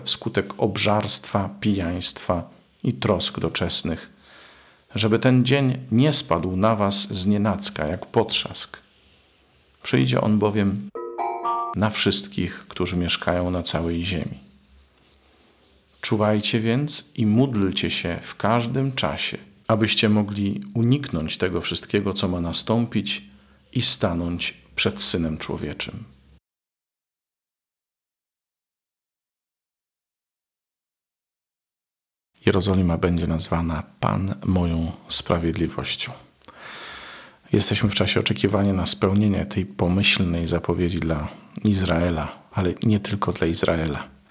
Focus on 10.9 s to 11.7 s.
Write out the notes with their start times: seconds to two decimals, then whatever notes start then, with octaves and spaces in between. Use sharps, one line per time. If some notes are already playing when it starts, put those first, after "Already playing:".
10.95 F4 A#4
11.18 F4 F#4 F5 G5 G#5 A#5
11.43 F4 F5 A#5 D6